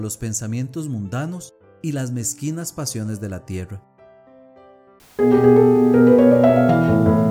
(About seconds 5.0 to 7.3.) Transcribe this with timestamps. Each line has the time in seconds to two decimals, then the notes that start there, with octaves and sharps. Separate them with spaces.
5.19 B2 G#4
5.32 G4
5.38 B2
5.44 G#4
5.56 B2 A4
5.75 B2
5.93 B2 A#4
6.07 B4
6.12 B2
6.18 C#5
6.31 B2 D5
6.44 E5
6.49 B2
6.56 F5
6.68 E3 F5
6.88 A2
7.06 A2